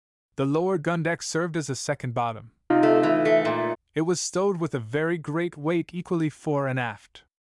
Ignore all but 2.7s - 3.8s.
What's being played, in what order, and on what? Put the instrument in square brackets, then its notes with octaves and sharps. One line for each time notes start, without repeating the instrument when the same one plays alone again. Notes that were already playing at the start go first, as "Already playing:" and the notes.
Already playing: [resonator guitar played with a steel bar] C3 [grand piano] D#4 F4
[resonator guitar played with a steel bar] A3
E3
A3
A#2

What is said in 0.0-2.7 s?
The lower gun deck served as a second bottom.